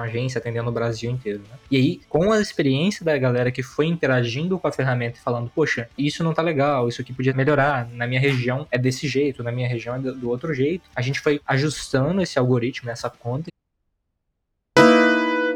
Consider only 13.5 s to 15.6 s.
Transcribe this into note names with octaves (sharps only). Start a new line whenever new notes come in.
A#3 D#4 E4 B4